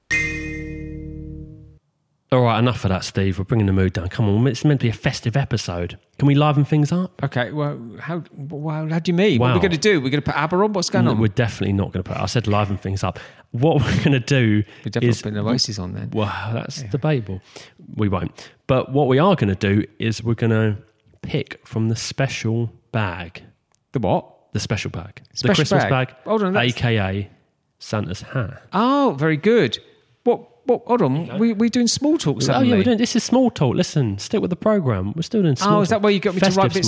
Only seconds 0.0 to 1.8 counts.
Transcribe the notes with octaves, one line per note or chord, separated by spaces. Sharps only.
D1 D#3 A#6 C7 D#7